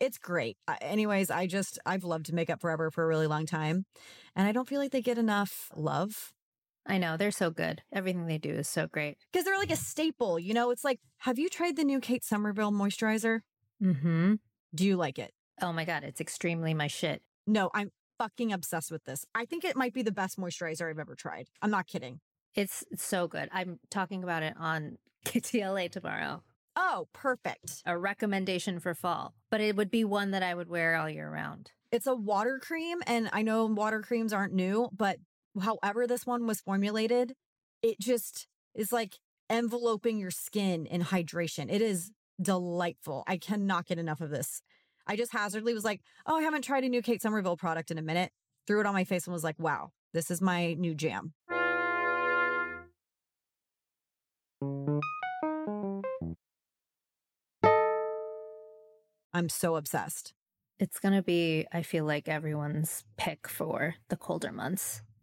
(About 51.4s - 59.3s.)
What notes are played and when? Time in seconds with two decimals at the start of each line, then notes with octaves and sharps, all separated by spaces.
51.51 E2 F4
54.62 C#3
54.87 D3
55.02 D#6
55.23 F#5
55.43 D#4
55.67 G#3
55.83 G3
56.04 C5
56.21 E2
57.64 A4 D#5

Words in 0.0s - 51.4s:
It's great. Uh, anyways, I just, I've loved Makeup Forever for a really long time. And I don't feel like they get enough love. I know. They're so good. Everything they do is so great. Because they're like a staple. You know, it's like, have you tried the new Kate Somerville moisturizer? Mm-hmm. Do you like it? Oh my God. It's extremely my shit. No, I'm fucking obsessed with this. I think it might be the best moisturizer I've ever tried. I'm not kidding. It's so good. I'm talking about it on KTLA tomorrow. Oh, perfect. A recommendation for fall, but it would be one that I would wear all year round. It's a water cream, and I know water creams aren't new, but however this one was formulated, it just is like enveloping your skin in hydration. It is delightful. I cannot get enough of this. I just hazardly was like, oh, I haven't tried a new Kate Somerville product in a minute. Threw it on my face and was like, wow, this is my new jam.